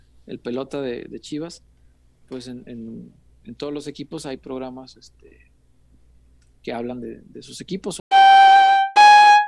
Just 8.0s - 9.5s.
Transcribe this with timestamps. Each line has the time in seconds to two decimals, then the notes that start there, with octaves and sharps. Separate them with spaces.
8.12 G5
8.97 G#5